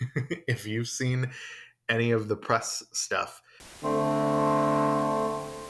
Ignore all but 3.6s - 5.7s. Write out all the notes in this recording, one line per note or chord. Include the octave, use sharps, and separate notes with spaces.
D3 A3 C4